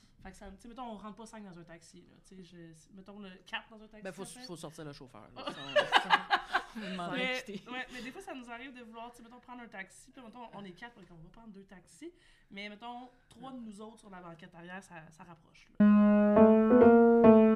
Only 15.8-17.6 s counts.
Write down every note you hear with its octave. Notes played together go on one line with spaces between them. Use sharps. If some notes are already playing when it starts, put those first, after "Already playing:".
Already playing: G#3
A3
B3
A#3
A3